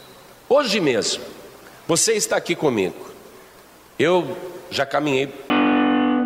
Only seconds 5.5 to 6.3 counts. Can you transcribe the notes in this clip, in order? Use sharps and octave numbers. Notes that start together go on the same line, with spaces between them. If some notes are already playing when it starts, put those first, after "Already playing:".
Already playing: B3 D4